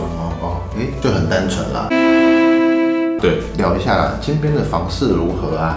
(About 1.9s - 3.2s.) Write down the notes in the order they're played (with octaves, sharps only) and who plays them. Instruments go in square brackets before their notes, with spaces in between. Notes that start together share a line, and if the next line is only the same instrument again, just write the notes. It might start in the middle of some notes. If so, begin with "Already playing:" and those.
Already playing: [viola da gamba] C4 E4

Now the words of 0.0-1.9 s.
哦哦，哎，就很单纯啦。